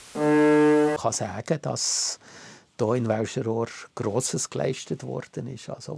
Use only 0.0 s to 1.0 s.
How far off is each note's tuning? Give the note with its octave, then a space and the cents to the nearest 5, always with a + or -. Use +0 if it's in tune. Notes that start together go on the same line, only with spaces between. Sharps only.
D3 +40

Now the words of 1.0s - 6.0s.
kann sagen, dass hier in Welscherohr Grosses geleistet worden ist, also